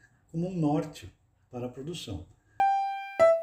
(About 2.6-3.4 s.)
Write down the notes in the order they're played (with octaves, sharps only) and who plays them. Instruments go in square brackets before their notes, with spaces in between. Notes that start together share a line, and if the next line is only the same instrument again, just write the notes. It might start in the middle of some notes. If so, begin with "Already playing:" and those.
Already playing: [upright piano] G5
E5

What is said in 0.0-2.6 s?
como um norte para a produção.